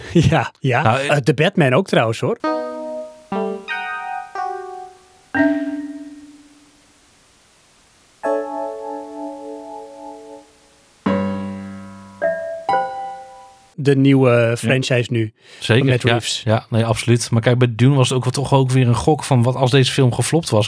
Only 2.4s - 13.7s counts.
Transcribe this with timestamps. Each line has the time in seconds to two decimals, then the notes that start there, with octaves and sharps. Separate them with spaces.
2.44 B3 D#4
3.32 G3 A3
3.68 F#5 G5 A#5 D#6
4.35 F#4 G4
5.35 C#4 D4 E5
8.23 D4 A4 C#5 E5 G#5 A5
11.06 G2 C#5 C6
12.22 D5 E5
12.69 C5 G5 B5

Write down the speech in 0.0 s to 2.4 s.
ja, ja. Nou, Eh, de Batman ook trouwens hoor.